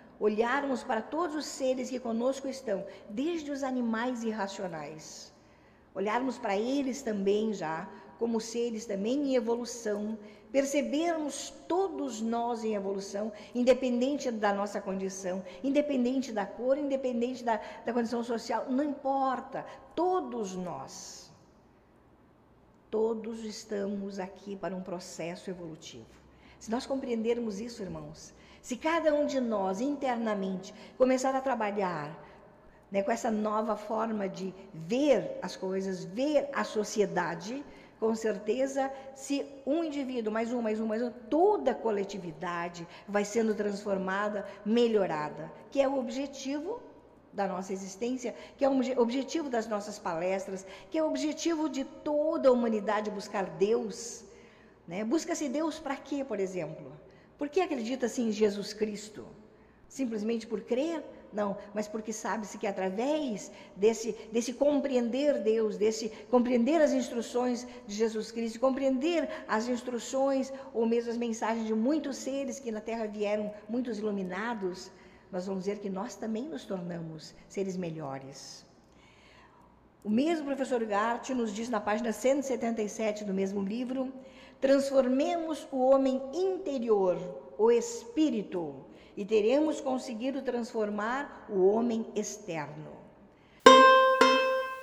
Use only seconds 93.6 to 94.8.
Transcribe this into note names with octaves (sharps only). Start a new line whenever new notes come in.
C5
C5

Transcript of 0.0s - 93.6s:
olharmos para todos os seres que conosco estão, desde os animais irracionais, olharmos para eles também já como seres também em evolução, percebermos todos nós em evolução, independente da nossa condição, independente da cor, independente da, da condição social, não importa, todos nós, todos estamos aqui para um processo evolutivo. Se nós compreendermos isso, irmãos, se cada um de nós internamente começar a trabalhar né, com essa nova forma de ver as coisas, ver a sociedade, com certeza, se um indivíduo, mais um, mais um, mais um, toda a coletividade vai sendo transformada, melhorada, que é o objetivo da nossa existência, que é o objetivo das nossas palestras, que é o objetivo de toda a humanidade buscar Deus. Né? Busca-se Deus para quê, por exemplo? Por que acredita-se em Jesus Cristo? Simplesmente por crer? Não, mas porque sabe-se que através desse, desse compreender Deus, desse compreender as instruções de Jesus Cristo, compreender as instruções ou mesmo as mensagens de muitos seres que na Terra vieram, muitos iluminados, nós vamos ver que nós também nos tornamos seres melhores. O mesmo professor Gart nos diz na página 177 do mesmo livro: transformemos o homem interior, o espírito, e teremos conseguido transformar o homem externo.